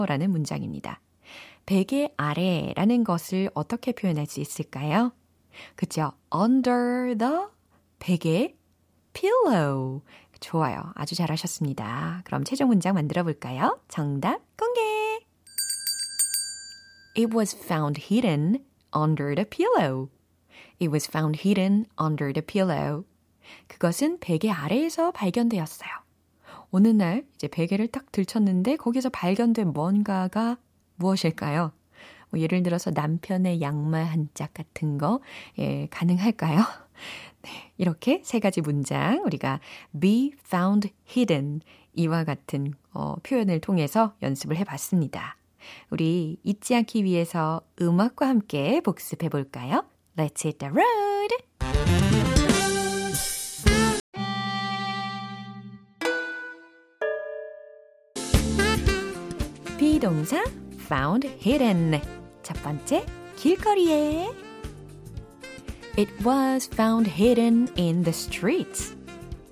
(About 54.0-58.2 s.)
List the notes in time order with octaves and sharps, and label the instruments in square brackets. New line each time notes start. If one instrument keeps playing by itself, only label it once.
[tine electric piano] B2 G3 G#3 [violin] G4
[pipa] E4 B4
[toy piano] A4 D5 D#5 B5